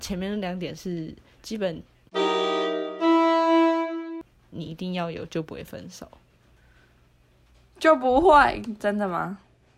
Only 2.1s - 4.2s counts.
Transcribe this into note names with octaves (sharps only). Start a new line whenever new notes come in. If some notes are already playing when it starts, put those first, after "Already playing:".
F#3 D#4 E4 G4 A#4 D#5
E4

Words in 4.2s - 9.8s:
你一定要有，就不会分手。就不会真的吗？